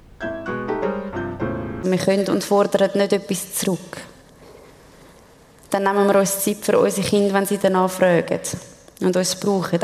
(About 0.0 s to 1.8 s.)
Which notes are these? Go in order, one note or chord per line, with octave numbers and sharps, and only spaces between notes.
G#1 E4 E5 G6 G#6
B2 G#3 B3 C#6 F#6
A3 D#4 G4
G3 G#3 G#4 A#4 C5 C#5
G2 C3 F3 G6
E1 A2 C#3 F3 C5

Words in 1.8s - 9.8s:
wir können und fordern nicht etwas zurück dann nehmen wir uns Zeit für unsere Kinder, wenn sie danach fragen und uns brauchen.